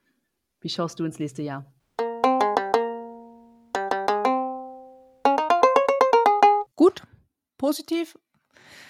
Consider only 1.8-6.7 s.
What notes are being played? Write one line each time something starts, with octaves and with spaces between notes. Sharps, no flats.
A#3
C4
G#3
G3
A#3
G3
G3
G#3
C4
C#4
D#4
F4
C5
C#5
C#5
C5
A#4
G#4
G#4